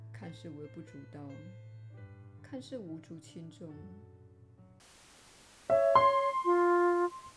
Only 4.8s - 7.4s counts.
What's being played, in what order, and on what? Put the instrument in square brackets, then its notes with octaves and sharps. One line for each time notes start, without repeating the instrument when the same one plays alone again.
[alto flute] C#5 [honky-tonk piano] E5
[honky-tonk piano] C6
[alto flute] F4